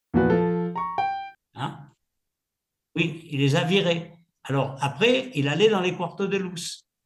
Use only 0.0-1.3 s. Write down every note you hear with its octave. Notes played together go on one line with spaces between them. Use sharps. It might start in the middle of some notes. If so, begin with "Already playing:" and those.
E2 A#2 F3 F#4 B4
F3 A4
A#5 C#6
G5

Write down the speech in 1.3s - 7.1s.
Hein. Oui, il les a virés. Alors après, il allait dans les quartos de Luz.